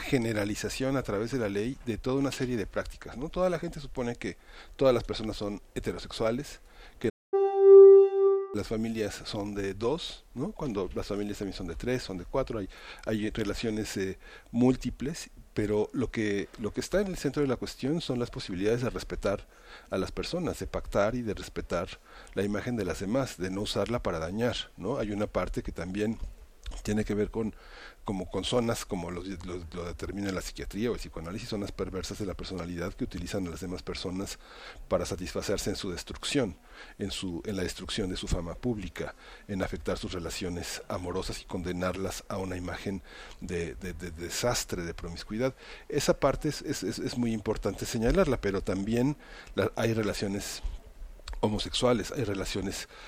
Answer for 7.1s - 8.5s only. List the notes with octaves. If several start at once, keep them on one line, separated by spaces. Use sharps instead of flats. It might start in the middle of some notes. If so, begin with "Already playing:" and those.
G4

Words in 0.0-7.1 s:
generalización a través de la ley de toda una serie de prácticas. ¿no? Toda la gente supone que todas las personas son heterosexuales, que